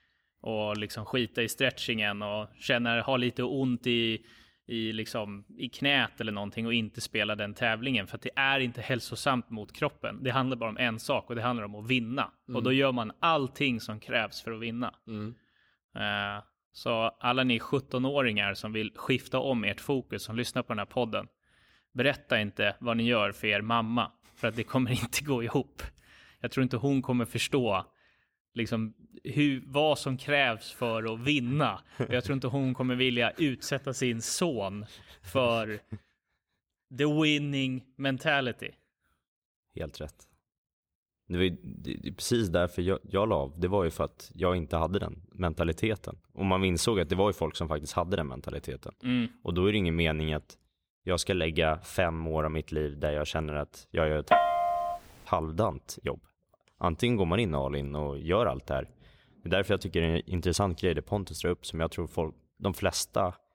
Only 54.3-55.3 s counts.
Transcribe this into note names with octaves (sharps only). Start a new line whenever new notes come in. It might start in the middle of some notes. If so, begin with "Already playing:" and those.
D#5 F5 C6 F6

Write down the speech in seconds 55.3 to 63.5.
halvdant jobb. Antingen går man in all in och gör allt det här. Det är därför jag tycker det är en intressant grej det Pontus drar upp som jag tror folk, de flesta